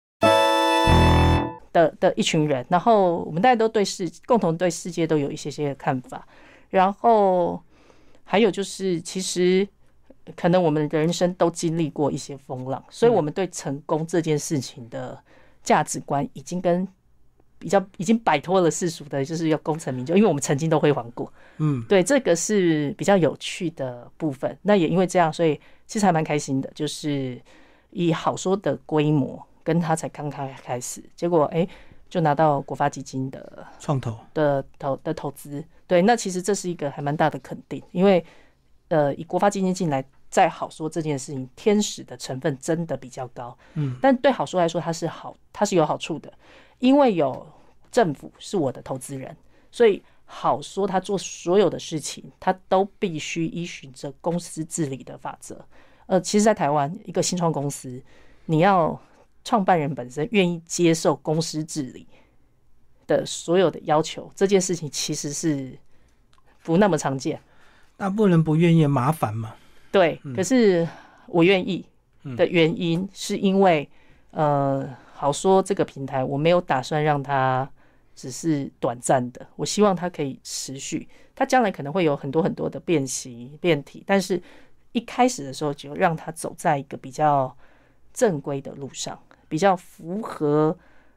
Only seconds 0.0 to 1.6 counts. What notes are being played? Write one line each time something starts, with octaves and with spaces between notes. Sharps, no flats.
E4 B4 C#5 E5 A5
E1 E2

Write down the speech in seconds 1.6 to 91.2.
的的一群人。然后我们大家都对世，共同对世界都有一些些看法。然后还有就是，其实可能我们人生都经历过一些风浪，所以我们对成功这件事情的价值观，已经跟。比较已经摆脱了世俗的，就是要功成名就，因为我们曾经都辉煌过。嗯，对，这个是比较有趣的部分。那也因为这样，所以其实还蛮开心的。就是以好说的规模，跟他才刚刚开始，结果哎，就拿到国发基金的创投的投的投资。对，那其实这是一个还蛮大的肯定，因为呃，以国发基金进来，再好说这件事情，天使的成分真的比较高。嗯，但对好说来说，它是好，它是有好处的。因为有政府是我的投资人，所以好说他做所有的事情，他都必须依循着公司治理的法则。呃，其实，在台湾一个新创公司，你要创办人本身愿意接受公司治理的所有的要求，这件事情其实是不那么常见。大部分人不愿意麻烦嘛？对，可是我愿意的原因，是因为呃，好说这个平台我没有打算让它只是短暂的，我希望它可以持续，它将来可能会有很多很多的变形变体，但是一开始的时候就让它走在一个比较正规的路上，比较符合。